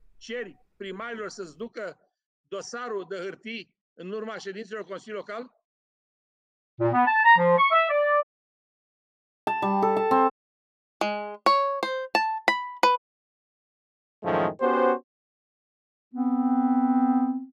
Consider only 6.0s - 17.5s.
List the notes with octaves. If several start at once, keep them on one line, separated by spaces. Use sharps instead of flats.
A#2
B3
A5
A#5
F3
C#6
E5
D5
A5
G3
A4
A5
C4
G#3
C#5
C5
A5
B5
B4
F#2 A2 D#3 F3 G#3 A3
B3 C#4 F#4 G4 C5
B3 C4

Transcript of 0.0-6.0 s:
ceri primarilor să-ți ducă dosarul de hârtii în urma ședințelor Consiliului Local?